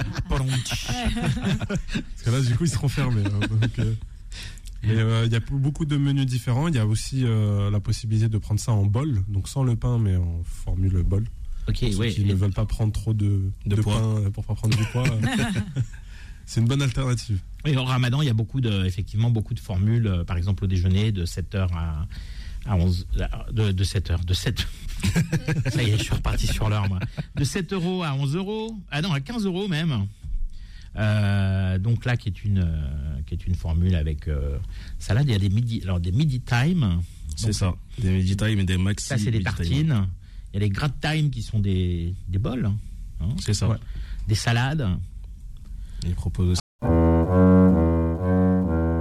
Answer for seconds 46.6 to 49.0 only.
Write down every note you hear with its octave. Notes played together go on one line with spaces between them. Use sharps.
E2
F#2
E2
F#2
E2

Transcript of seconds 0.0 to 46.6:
parce que là, du coup, ils seront fermés. hein, donc, euh, mais euh, il y a beaucoup de menus différents. Il y a aussi euh, la possibilité de prendre ça en bol, donc sans le pain, mais en formule bol. Ok, Pour ceux ouais. qui ne veulent pas prendre trop de, De de, poids. pain euh, pour pas prendre du poids. euh, C'est une bonne alternative. Oui, au ramadan, il y a beaucoup de, effectivement, beaucoup de formules. euh, par exemple, au déjeuner, de 7h à, à 11, de, de 7h, de 7 Ça y est, je suis reparti sur l'heure, moi. De 7 euros à 11 euros. Ah non, à 15 euros même. Euh, donc là, qui est une, euh, qui est une formule avec euh, salade. Il y a des midi, alors des midi time. C'est ça. Des midi time et des maxi. Ça, c'est des tartines. Il y a les grat time qui sont des, des bols. hein, C'est ça. Ouais. Des salades. Aussi.